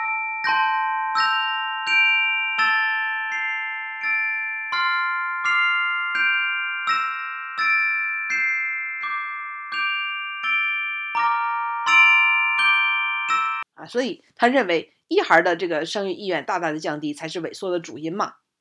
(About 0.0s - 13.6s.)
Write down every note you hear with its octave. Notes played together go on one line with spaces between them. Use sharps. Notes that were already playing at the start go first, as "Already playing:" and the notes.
Already playing: A5 E6 A#6 D7
A5 C6 G6 A#6
E6 G6 A#6 F7
G6 D7 F7
A5 E6 A6 E7 G7
G6 C7 F7
E6 A6 D7
C6 F6 A6 C7
D6 F6 C7 F7
G6 D7 F7
E6 A#6 E7
E6 A6 D7
G6 C7 E7
D6 G6 C7
D6 G6 D7 F7
E6 A6 D7 G7
A#5 D6 F6 A#6
C6 E6 A6 D7 F7
D6 G6 D7 G7
E6 A#6 E7